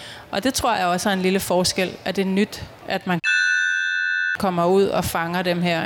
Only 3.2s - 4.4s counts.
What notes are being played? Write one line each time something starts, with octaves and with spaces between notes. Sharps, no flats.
F#6 G6 A6 E7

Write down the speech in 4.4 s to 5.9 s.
kommer ud og fanger dem her.